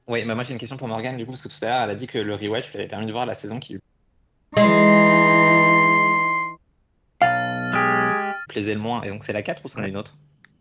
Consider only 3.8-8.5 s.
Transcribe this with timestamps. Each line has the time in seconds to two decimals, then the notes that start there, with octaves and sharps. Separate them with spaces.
4.57 E3 G#3 D#4 C6
7.22 B1 F5 F6 A6 D#7
7.73 G#3 G4 G#4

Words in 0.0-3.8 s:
Oui, bah moi j'ai une question pour Morgane du coup, parce que tout à l'heure elle a dit que le rewatch lui avait permis de voir la saison qui lui